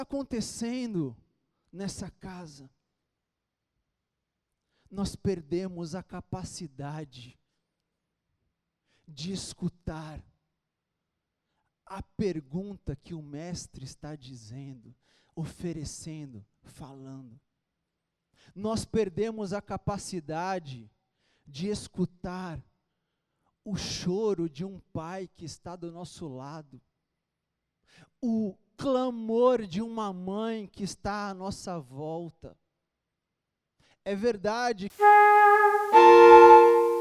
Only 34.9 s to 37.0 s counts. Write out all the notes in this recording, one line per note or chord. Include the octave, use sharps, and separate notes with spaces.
G#4
F4 A#4 A5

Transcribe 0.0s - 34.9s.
acontecendo nessa casa? Nós perdemos a capacidade de escutar a pergunta que o Mestre está dizendo, oferecendo, falando. Nós perdemos a capacidade de escutar o choro de um pai que está do nosso lado, o clamor de uma mãe que está à nossa volta. É verdade